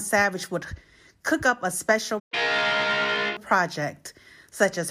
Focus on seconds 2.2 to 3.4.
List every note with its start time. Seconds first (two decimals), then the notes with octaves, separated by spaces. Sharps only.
2.34 G#3 F4 A#4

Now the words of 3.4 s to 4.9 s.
project such as